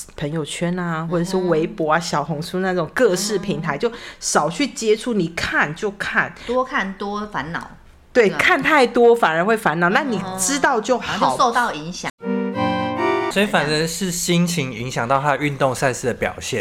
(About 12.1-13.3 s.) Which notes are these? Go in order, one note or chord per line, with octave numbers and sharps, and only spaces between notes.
G3 B3 A#4
F#2 A#2 D4 C5 G5 B5
E4 F4 G4 F#5 A#5 D6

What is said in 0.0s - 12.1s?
朋友圈啊，或者是微博啊、小红书那种各式平台，就少去接触，你看就看，多看多烦恼。对，看太多反而会烦恼。那你知道就好，就受到影响。